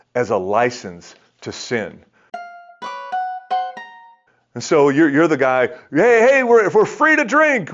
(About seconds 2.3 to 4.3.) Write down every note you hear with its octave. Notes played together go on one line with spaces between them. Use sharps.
F5
B4 C#5 D6
F#5
C5 F#5 C6
A#5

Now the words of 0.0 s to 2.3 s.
as a license to sin.